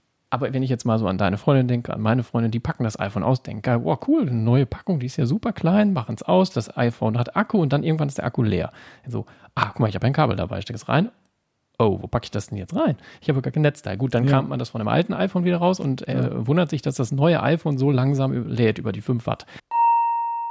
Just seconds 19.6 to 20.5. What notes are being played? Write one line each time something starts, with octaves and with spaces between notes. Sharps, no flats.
A#5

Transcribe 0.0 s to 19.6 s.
aber wenn ich jetzt mal so an deine Freundin denke, an meine Freundin, die packen das iPhone aus, denken, geil, wow, cool, eine neue Packung, die ist ja super klein, machen es aus, das iPhone hat Akku und dann irgendwann ist der Akku leer. So, ah, guck mal, ich habe ein Kabel dabei, steck es rein. Oh, wo packe ich das denn jetzt rein? Ich habe gar kein Netzteil. Gut, dann Ja. kramt man das von dem alten iPhone wieder raus und äh, wundert sich, dass das neue iPhone so langsam lädt über die 5 Watt.